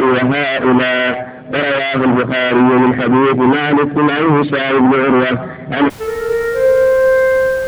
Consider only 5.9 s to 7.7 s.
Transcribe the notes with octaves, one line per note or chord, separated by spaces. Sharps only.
A4
A#4
A4
A#4
C5